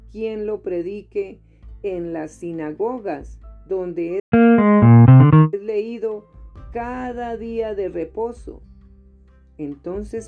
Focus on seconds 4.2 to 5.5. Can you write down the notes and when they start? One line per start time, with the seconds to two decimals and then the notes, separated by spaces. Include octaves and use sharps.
4.33 A#3
4.58 G#3
4.82 A#2
5.08 C3
5.20 D3
5.33 D#3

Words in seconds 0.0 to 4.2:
quien lo predique en las sinagogas, donde